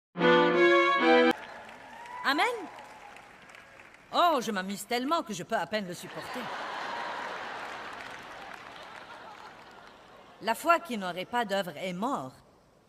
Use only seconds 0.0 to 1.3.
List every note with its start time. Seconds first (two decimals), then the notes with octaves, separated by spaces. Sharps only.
0.18 F3 B3 D4
0.55 F4 C#5
0.99 B3 E4 G5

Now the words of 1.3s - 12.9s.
Amen? Oh, je m'amuse tellement que je peux à peine le supporter. La foi qui n'aurait pas d'œuvre est morte